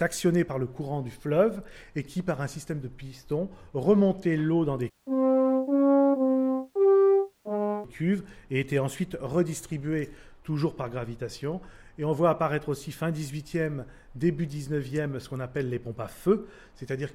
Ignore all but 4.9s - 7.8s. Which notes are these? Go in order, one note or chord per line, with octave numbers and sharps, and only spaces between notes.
C4
C#4
C4
G4
G#3